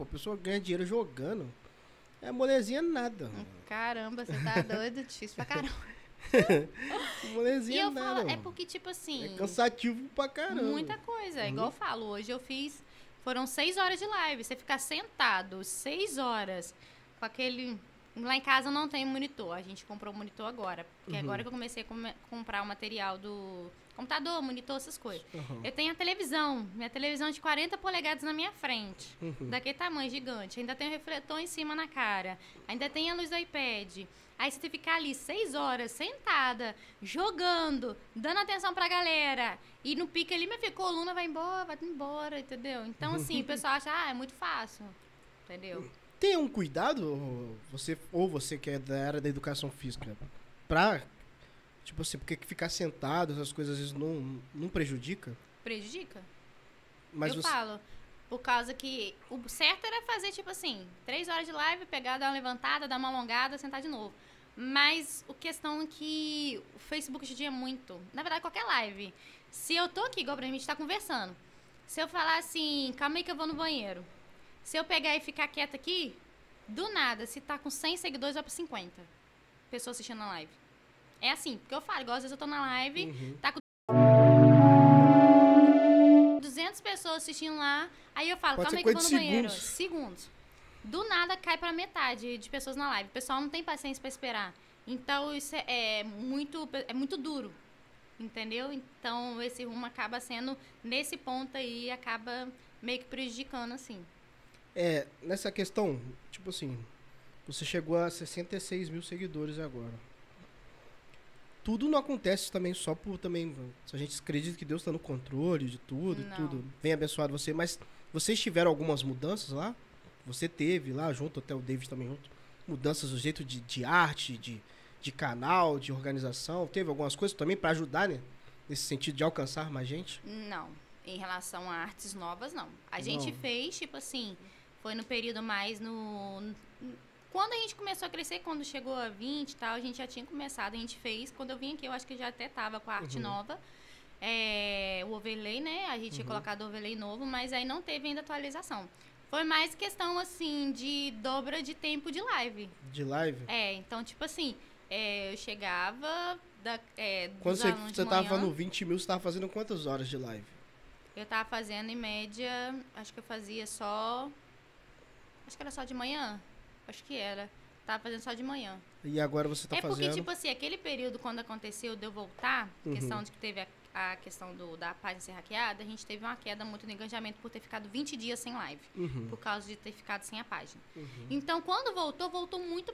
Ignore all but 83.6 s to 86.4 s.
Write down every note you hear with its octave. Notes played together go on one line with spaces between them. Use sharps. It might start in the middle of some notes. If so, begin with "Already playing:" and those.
B2 D3 A3 F#4 C#5
C#4
D4 C5 E5
E5 F5